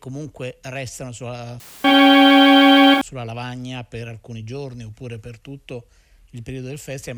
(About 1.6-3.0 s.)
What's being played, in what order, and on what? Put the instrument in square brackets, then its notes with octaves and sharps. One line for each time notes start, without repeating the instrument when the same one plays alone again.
[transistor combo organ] C#4 G5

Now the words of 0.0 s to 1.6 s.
comunque restano sulla,